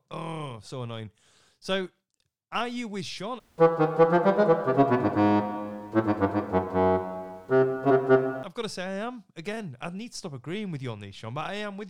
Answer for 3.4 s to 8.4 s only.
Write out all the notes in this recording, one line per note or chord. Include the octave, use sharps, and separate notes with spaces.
E3
D#3
E3
F3
G3
G#3
E3
C3
C#3
B2
G#2
G#2
A2
G#2
G2
G#2
F#2
F#2
C3
C#3
C3
C3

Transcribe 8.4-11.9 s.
I've got to say I am. Again, I need to stop agreeing with you on this, Shaun, but I am with